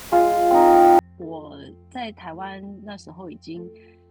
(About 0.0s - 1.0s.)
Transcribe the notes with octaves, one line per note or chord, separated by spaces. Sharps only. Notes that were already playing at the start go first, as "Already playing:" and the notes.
G#3 F4
C4 D#4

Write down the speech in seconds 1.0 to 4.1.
我在台湾那时候已经